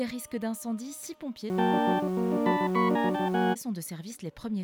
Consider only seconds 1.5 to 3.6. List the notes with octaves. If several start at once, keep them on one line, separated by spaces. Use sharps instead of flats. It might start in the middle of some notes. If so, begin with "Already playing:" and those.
Already playing: F#3
A#3 G5 A5
D4
F#3
F#3
A#3
D4
F#3 A5 B5
F#3
A#3 B5 C#6
D4 G#5 A#5
F#3
F#3 G5 A5
A#3 F#5 G#5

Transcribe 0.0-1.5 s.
risques d'incendie, six pompiers